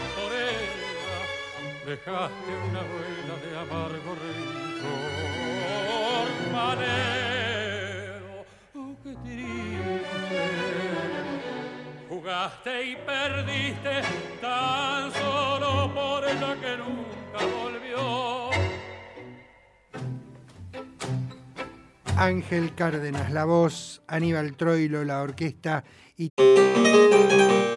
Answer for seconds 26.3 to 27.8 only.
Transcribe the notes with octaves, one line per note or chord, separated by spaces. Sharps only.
C3
C2 G4
A#2
D#5
G#3
C2 G5
C2 G#5
G5
A#2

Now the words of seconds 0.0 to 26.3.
por ella, dejaste una huella de amargo rencor manero, Jugaste y perdiste tan solo por ella que nunca volvió. Ángel Cárdenas, la voz, Aníbal Troilo, la orquesta y